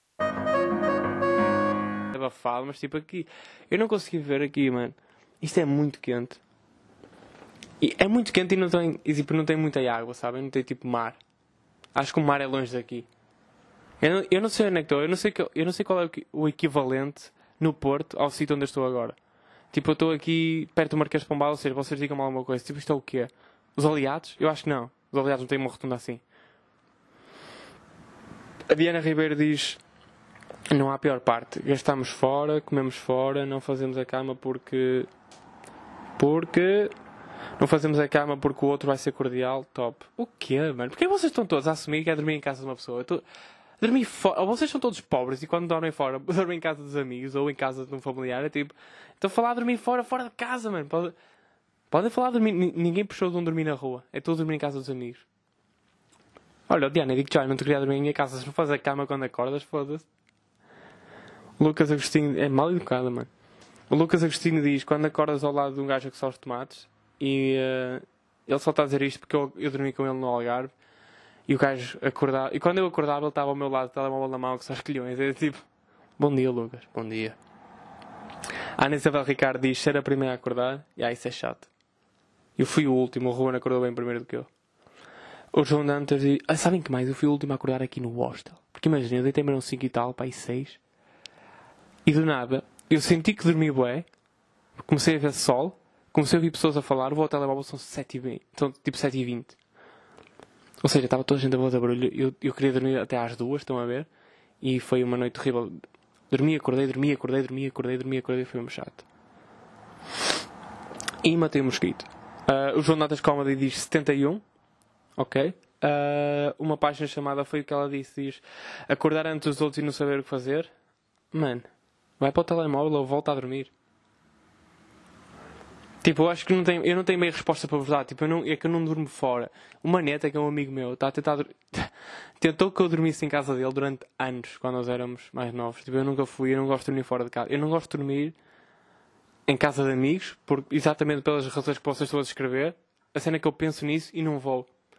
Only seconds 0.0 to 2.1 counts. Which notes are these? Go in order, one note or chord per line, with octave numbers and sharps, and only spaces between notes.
G#1 D#5
G#1
D#5
F3 C#5
G#2
D#5
G#1 C#5
G#1
F3 C#5
G#2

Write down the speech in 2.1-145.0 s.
abafado, mas tipo aqui. Eu não consegui ver aqui, mano. Isto é muito quente. E é muito quente e não tem, e, tipo, não tem muita água, sabem? Não tem tipo mar. Acho que o mar é longe daqui. Eu não, eu não sei onde é que estou, eu não sei, eu não sei qual é o equivalente no Porto ao sítio onde estou agora. Tipo, eu estou aqui perto do Marquês de Pombal, ou seja, vocês digam-me alguma coisa. Tipo, isto é o quê? Os aliados? Eu acho que não. Os aliados não têm uma rotunda assim. A Diana Ribeiro diz: Não há pior parte. Gastamos fora, comemos fora, não fazemos a cama porque. Porque. Não fazemos a cama porque o outro vai ser cordial. Top. O quê, mano? Porquê vocês estão todos a assumir que é dormir em casa de uma pessoa? Eu tô... Dormir fora. Vocês são todos pobres e quando dormem fora, dormem em casa dos amigos ou em casa de um familiar. É tipo, estou a falar de dormir fora, fora de casa, mano. Pode- Podem falar de dormir. ni- Ninguém puxou de um dormir na rua. É tudo dormir em casa dos amigos. Olha, Diana, digo já, não te queria dormir em minha casa. Se não fazes a cama quando acordas, foda-se. Lucas Agostinho é mal educado, mano. O Lucas Agostinho diz: quando acordas ao lado de um gajo que só os tomates, e eh, ele só está a dizer isto porque eu, eu dormi com ele no Algarve, e o gajo acordava. E quando eu acordava, ele estava ao meu lado, telemóvel na mão, que só os colhões. É tipo: Bom dia, Lucas, bom dia. A Ana Isabel Ricardo diz: ser a primeira a acordar, e ah, isso é chato. Eu fui o último, o Ruben acordou bem primeiro do que eu. O João Dantas diz: ah, sabem que mais? Eu fui o último a acordar aqui no hostel. Porque imagina, eu deitei-me eram 5 e tal, para aí 6. E do nada, eu senti que dormi bué, comecei a ver sol, comecei a ouvir pessoas a falar, vou ao telemóvel, são 7 e 20, são tipo 7 e 20. Ou seja, estava toda a gente a fazer barulho, eu, eu queria dormir até às duas, estão a ver? E foi uma noite terrível. Dormi, acordei, dormi, acordei, dormi, acordei, dormi, acordei, foi um chato. E matei o mosquito. Ah, o João Natas Comedy diz 71, ok? Ah, uma página chamada foi o que ela disse, diz acordar antes dos outros e não saber o que fazer. Mano, vai para o telemóvel ou volta a dormir. Tipo, eu acho que não tenho, eu não tenho meio resposta para vos dar. Tipo, eu não, é que eu não durmo fora. O Maneta, que é um amigo meu, está a tentar. Tentou que eu dormisse em casa dele durante anos, quando nós éramos mais novos. Tipo, eu nunca fui, eu não gosto de dormir fora de casa. Eu não gosto de dormir em casa de amigos, por, exatamente pelas razões que vocês estão a descrever. A cena é que eu penso nisso e não vou.